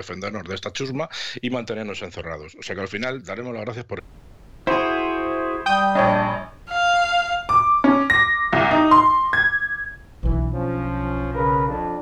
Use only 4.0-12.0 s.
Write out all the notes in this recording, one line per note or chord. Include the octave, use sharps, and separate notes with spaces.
E4 F#4 G#4 C5
G3 G5 D#6 G6
A#1 D4 C#5 D#5
F5
D6
C#4
A#6
C2
D#4
C6
G#6
B1 E3 D4
F3 C#4
C#3 A#4 B4
F2 D4